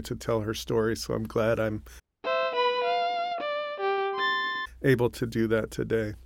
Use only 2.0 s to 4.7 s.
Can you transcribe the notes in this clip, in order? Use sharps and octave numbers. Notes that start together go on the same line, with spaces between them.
C5 E5
B4 B5
F5
D5
G4
C6 A6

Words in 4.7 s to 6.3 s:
able to do that today.